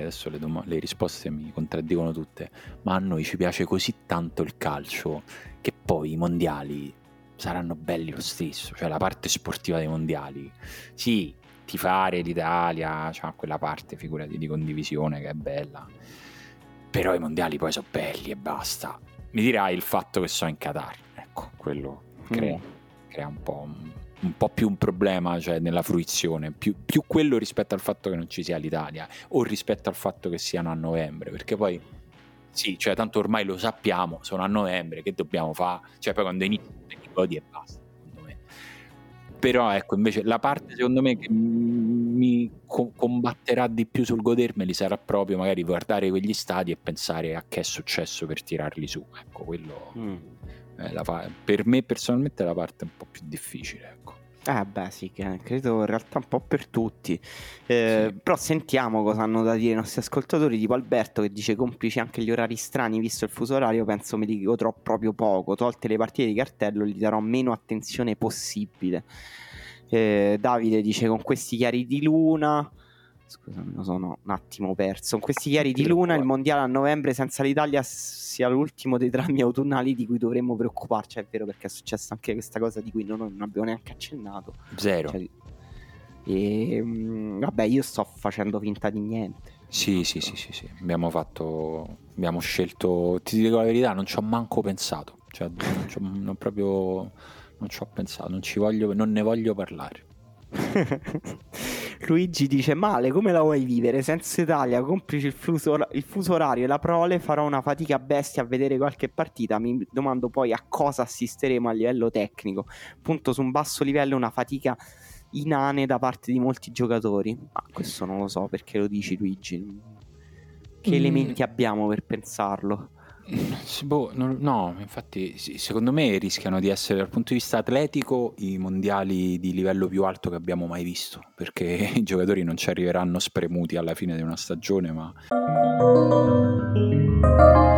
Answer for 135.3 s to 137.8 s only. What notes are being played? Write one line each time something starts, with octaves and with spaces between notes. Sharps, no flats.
B3 D5 F5
D#3
D5 F5
B3
B2 B4 D5
D#4 C5
B3 B4 D5
G#2
G#2
G#2
G#3
D3
D#2
B2 C5 D#5
D#4 D5 F5
D#4 G#5 C6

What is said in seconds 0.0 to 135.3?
adesso le, dom- le risposte mi contraddicono tutte, ma a noi ci piace così tanto il calcio che poi i mondiali saranno belli lo stesso, cioè la parte sportiva dei mondiali. Sì, tifare l'Italia, cioè quella parte, figurati, di condivisione che è bella. Però i mondiali poi sono belli e basta. Mi dirai il fatto che sono in Qatar, ecco, quello crea, mm. crea un, po', un, un, po', più un problema cioè, nella fruizione, più, più quello rispetto al fatto che non ci sia l'Italia o rispetto al fatto che siano a novembre, perché poi sì, cioè tanto ormai lo sappiamo, sono a novembre, che dobbiamo fare? Cioè poi quando inizia ti godi e basta, secondo me. Però ecco, invece la parte secondo me che mi co- combatterà di più sul godermeli sarà proprio magari guardare quegli stadi e pensare a che è successo per tirarli su. Ecco, quello mm. Fa- per me personalmente è la parte un po' più difficile, ecco. Eh beh sì, credo in realtà un po' per tutti. Eh, sì. Però sentiamo cosa hanno da dire i nostri ascoltatori, tipo Alberto che dice complici anche gli orari strani, visto il fuso orario penso mi godrò proprio poco, tolte le partite di cartello gli darò meno attenzione possibile. Eh, Davide dice con questi chiari di luna Scusami, lo sono un attimo perso. Con questi chiari di luna, il mondiale a novembre senza l'Italia sia l'ultimo dei drammi autunnali di cui dovremmo preoccuparci. È vero perché è successa anche questa cosa di cui non, non abbiamo neanche accennato. Zero. Cioè, e, mm, vabbè, io sto facendo finta di niente. Sì, sì, sì, sì, sì. Abbiamo fatto. Abbiamo scelto. Ti dico la verità, non ci ho manco pensato. Cioè, non, non proprio. Non ci ho pensato, non, ci voglio, non ne voglio parlare. Luigi dice male come la vuoi vivere? Senza Italia complice il fuso, il fuso orario e la prole farò una fatica bestia a vedere qualche partita. Mi domando poi a cosa assisteremo a livello tecnico. Appunto su un basso livello una fatica inane da parte di molti giocatori. Ma questo non lo so perché lo dici Luigi? Che mm. elementi abbiamo per pensarlo Boh, no, no, infatti secondo me rischiano di essere dal punto di vista atletico i mondiali di livello più alto che abbiamo mai visto, perché i giocatori non ci arriveranno spremuti alla fine di una stagione, ma